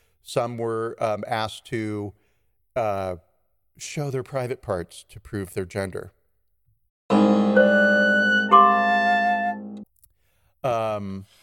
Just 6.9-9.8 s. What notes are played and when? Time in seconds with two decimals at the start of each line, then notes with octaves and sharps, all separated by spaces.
7.10 C2 G#2 D#4 B5
7.56 C5 D5 F#6
8.51 G4 F5 A5 C6 D6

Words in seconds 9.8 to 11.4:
Um,